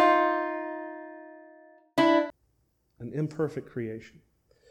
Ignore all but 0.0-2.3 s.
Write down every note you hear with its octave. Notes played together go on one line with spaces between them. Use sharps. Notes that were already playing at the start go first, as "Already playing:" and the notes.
Already playing: D#4 F4
D4 E4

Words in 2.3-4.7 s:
an imperfect creation.